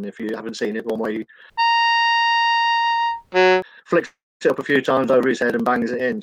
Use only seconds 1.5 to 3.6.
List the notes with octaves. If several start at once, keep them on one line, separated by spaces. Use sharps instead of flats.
A#5
F#3